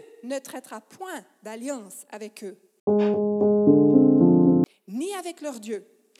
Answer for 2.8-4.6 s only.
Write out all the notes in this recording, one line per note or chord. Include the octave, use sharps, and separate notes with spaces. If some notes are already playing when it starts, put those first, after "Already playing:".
G#3
G#3
G#3
D3
C4
F3
C4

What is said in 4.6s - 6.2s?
ni avec leurs dieux.